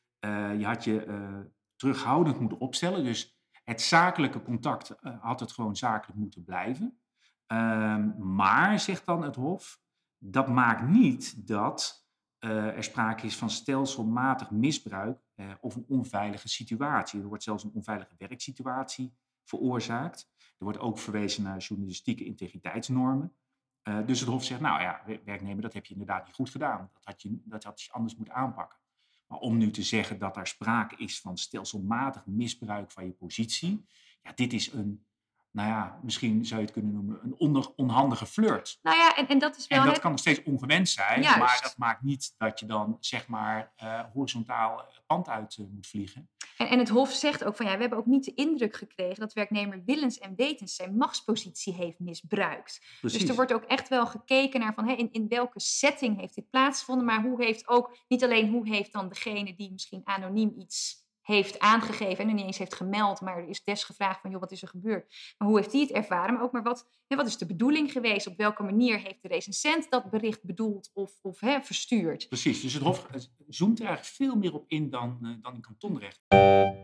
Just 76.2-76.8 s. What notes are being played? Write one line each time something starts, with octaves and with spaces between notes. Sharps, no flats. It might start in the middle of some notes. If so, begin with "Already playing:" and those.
G2 G5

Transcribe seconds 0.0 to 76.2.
Uh, je had je uh, terughoudend moeten opstellen. Dus het zakelijke contact had het gewoon zakelijk moeten blijven. Um, maar, zegt dan het Hof, dat maakt niet dat er sprake is van stelselmatig misbruik of een onveilige situatie. Er wordt zelfs een onveilige werksituatie veroorzaakt. Er wordt ook verwezen naar journalistieke integriteitsnormen. dus het Hof zegt, nou ja, werknemer, dat heb je inderdaad niet goed gedaan. Dat had je, dat had je anders moeten aanpakken. Maar om nu te zeggen dat er sprake is van stelselmatig misbruik van je positie, ja, dit is een, nou ja, misschien zou je het kunnen noemen, een onhandige flirt. Nou ja, en, en dat is wel... En dat kan nog steeds ongewenst zijn, maar dat maakt niet dat je dan, zeg maar, uh, horizontaal pand uit uh, moet vliegen. En, en, het Hof zegt ook van ja, we hebben ook niet de indruk gekregen dat werknemer willens en wetens zijn machtspositie heeft misbruikt. Precies. Dus er wordt ook echt wel gekeken naar van in, in welke setting heeft dit plaatsgevonden, maar hoe heeft ook, niet alleen hoe heeft dan degene die misschien anoniem iets heeft aangegeven en er niet eens heeft gemeld, maar er is des gevraagd van, joh, wat is er gebeurd? Maar hoe heeft hij het ervaren? Maar ook maar wat, hè, wat is de bedoeling geweest? Op welke manier heeft de recensent dat bericht bedoeld of, of hè, verstuurd? Precies, dus het Hof zoomt er eigenlijk veel meer op in dan, uh, dan in kantonrecht.